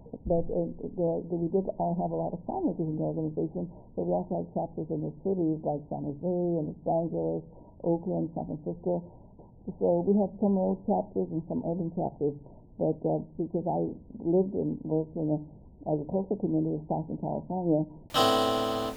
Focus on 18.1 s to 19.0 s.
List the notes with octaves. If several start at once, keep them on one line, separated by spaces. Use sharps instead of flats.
A2 B3 C4 D4